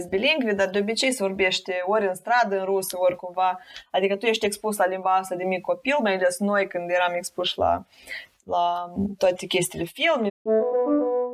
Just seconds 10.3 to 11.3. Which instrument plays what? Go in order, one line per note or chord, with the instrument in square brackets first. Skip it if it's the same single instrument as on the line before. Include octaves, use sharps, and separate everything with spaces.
[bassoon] A3
B3
B3
D4
B3